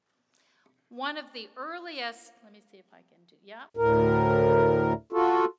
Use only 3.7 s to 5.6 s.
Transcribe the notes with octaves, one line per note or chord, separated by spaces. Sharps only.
D2 A2 A#4
F4 F#4 A4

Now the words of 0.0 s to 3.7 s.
One of the earliest, let me see if I can do, yeah,